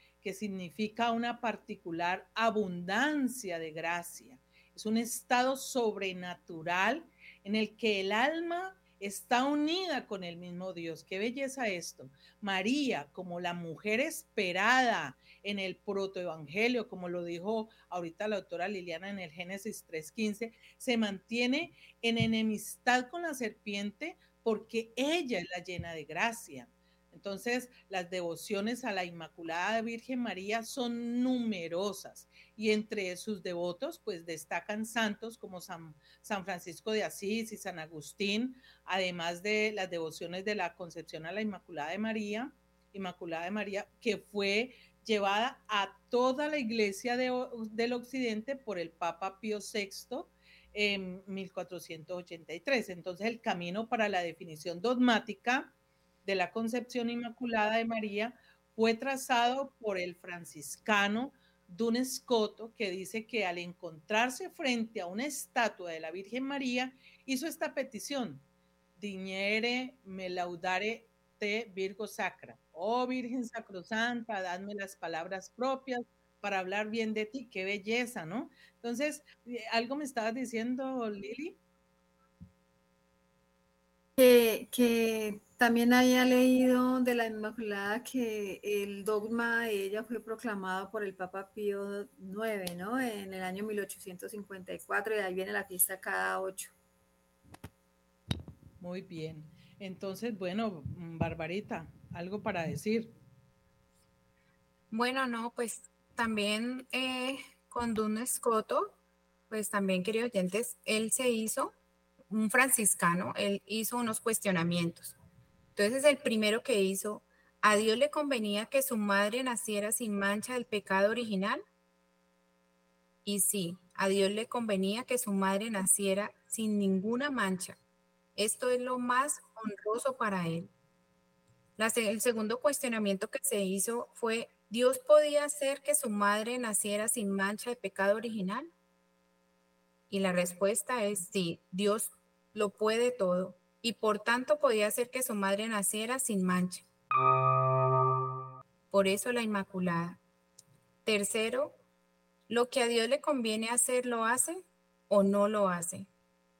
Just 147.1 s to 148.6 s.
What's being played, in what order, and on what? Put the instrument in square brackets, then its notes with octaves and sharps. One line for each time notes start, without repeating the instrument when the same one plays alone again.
[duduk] C3 [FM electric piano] D6 D#6